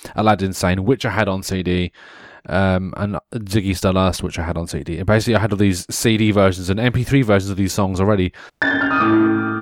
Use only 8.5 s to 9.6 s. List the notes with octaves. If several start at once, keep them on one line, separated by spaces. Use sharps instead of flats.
A6
G6
F6
D#6
A2 D6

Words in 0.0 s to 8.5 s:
Aladdin Sane, which I had on CD, um, and Ziggy Stardust, which I had on CD. And basically, I had all these CD versions and MP3 versions of these songs already,